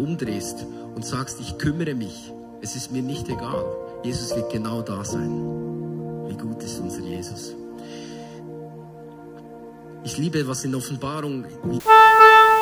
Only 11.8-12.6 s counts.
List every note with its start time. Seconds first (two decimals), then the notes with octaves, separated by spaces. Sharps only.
11.88 A4
12.20 A4